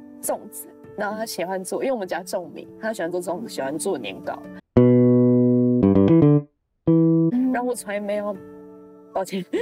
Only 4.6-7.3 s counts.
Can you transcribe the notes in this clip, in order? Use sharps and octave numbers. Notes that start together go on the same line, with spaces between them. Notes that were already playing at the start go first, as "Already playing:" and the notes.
B2
G2
G2
E3
D3
E3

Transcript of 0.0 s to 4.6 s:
粽子，然后她喜欢做，因为我们家种米，她喜欢做粽子，喜欢做年糕。